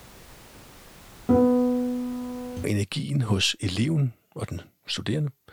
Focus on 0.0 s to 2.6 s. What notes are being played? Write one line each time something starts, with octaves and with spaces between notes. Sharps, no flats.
B3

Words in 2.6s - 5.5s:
energien hos eleven og den studerende